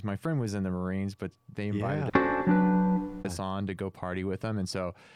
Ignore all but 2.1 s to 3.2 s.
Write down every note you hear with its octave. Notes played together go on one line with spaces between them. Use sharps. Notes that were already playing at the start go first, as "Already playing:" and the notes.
C#4 D4 F#4 A4 C5
F#3 D4 B4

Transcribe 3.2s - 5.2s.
us on to go party with them, and so